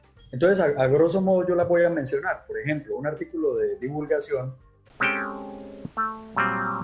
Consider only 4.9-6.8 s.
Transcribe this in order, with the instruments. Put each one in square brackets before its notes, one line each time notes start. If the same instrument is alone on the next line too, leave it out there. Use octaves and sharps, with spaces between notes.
[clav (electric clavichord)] G#3 C4 C#4 G4 A4 G5
A3
A#2 F#3 G3 C4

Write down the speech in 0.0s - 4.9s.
Entonces, a, grosso modo yo la voy a mencionar. Por ejemplo, un artículo de divulgación